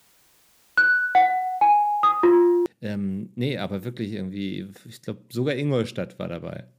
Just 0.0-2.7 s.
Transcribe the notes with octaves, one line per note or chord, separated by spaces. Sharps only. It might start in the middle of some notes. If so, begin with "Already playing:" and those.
F#6
F#5
G#5
D#6
F4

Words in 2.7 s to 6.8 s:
Ähm, nee, aber wirklich irgendwie, ich glaube, sogar Ingolstadt war dabei.